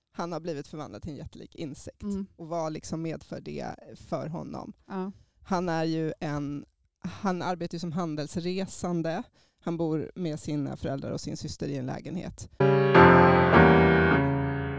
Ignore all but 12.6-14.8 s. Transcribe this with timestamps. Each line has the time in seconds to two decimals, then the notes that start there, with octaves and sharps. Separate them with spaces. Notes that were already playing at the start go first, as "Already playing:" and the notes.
Already playing: C#3 G3 C#4
12.94 G1 F2 C3 F3
13.53 E2 E3 G3 A#3 C#4
14.11 C#3